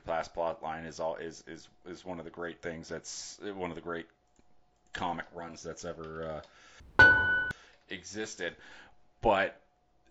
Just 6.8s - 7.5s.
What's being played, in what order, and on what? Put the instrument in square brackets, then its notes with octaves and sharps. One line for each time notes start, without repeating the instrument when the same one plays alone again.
[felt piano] F#6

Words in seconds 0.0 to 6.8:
Past plot line is all is is is one of the great things. That's one of the great comic runs that's ever uh,